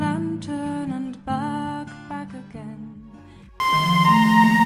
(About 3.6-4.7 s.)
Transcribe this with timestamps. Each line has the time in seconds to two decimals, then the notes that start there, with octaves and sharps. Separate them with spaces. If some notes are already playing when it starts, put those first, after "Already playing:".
Already playing: C6
3.73 D#3
3.84 F3
4.08 A3 A#5
4.26 A3
4.44 A#3